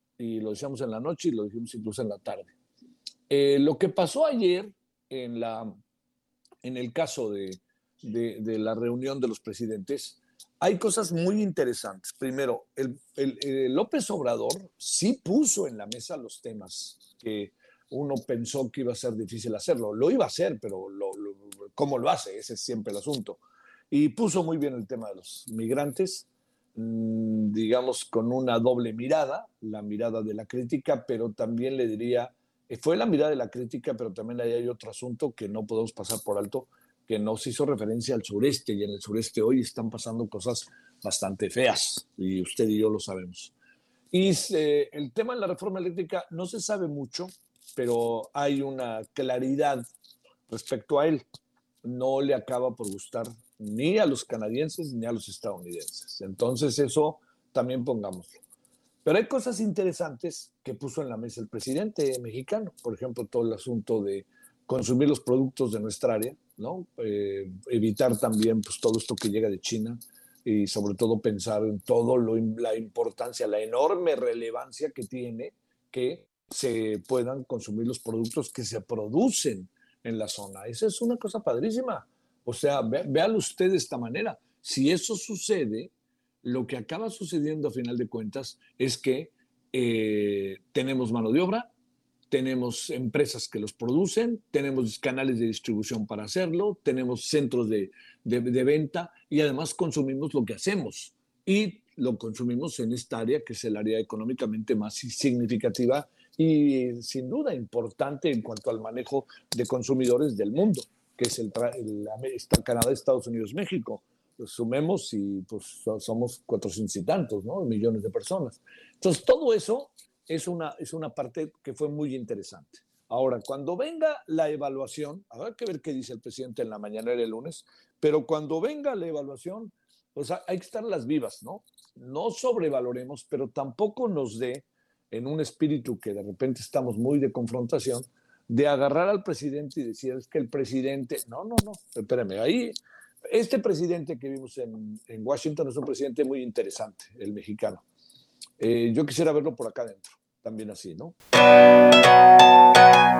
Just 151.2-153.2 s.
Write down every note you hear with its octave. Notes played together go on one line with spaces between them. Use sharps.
B2 F#3 B3 D4
E5
B2 F#3 F#5
A5
B2 F#3 F#5
G#5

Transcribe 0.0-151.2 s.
y lo decíamos en la noche y lo dijimos incluso en la tarde. Eh, lo que pasó ayer en, la, en el caso de, de, la reunión de los presidentes, hay cosas muy interesantes. Primero, el, el, López Obrador sí puso en la mesa los temas que uno pensó que iba a ser difícil hacerlo. Lo iba a hacer, pero ¿cómo lo hace? Ese es siempre el asunto. Y puso muy bien el tema de los migrantes, mm, digamos, con una doble mirada, la mirada de la crítica, pero también le diría, eh, fue la mirada de la crítica, pero también hay otro asunto que no podemos pasar por alto, que nos hizo referencia al sureste, y en el sureste hoy están pasando cosas bastante feas, y usted y yo lo sabemos. Y eh, el tema de la reforma eléctrica no se sabe mucho, pero hay una claridad respecto a él. No le acaba por gustar ni a los canadienses ni a los estadounidenses. Entonces eso también pongámoslo. Pero hay cosas interesantes que puso en la mesa el presidente mexicano, por ejemplo, todo el asunto de consumir los productos de nuestra área, ¿no? Eh, evitar también pues, todo esto que llega de China y sobre todo pensar en todo lo, la importancia, la enorme relevancia que tiene que se puedan consumir los productos que se producen en la zona. Esa es una cosa padrísima. O sea, véalo usted de esta manera. Si eso sucede, lo que acaba sucediendo a final de cuentas es que eh, tenemos mano de obra, tenemos empresas que los producen, tenemos canales de distribución para hacerlo, tenemos centros de, venta y además consumimos lo que hacemos. Y lo consumimos en esta área que es el área económicamente más significativa y sin duda importante en cuanto al manejo de consumidores del mundo, que es el, Canadá, Estados Unidos, México. Pues sumemos y pues somos 400 y tantos, ¿no? Millones de personas. Entonces, todo eso es una, es una parte que fue muy interesante. Ahora, cuando venga la evaluación, habrá que ver qué dice el presidente en la mañana del lunes, pero cuando venga la evaluación, pues hay que estar las vivas, ¿no? No sobrevaloremos, pero tampoco nos dé en un espíritu que de repente estamos muy de confrontación, de agarrar al presidente y decir, es que el presidente, no, no, no, espérame, ahí, este presidente que vimos en, Washington es un presidente muy interesante, el mexicano. Eh, yo quisiera verlo por acá adentro, también así, ¿no?